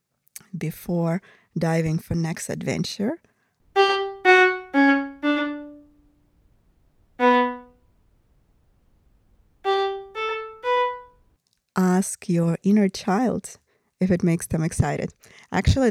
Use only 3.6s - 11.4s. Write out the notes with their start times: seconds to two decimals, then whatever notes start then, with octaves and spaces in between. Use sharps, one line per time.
3.76 G4
4.25 F#4
4.74 C#4
5.23 D4
7.20 B3
9.65 G4
10.15 A4
10.64 B4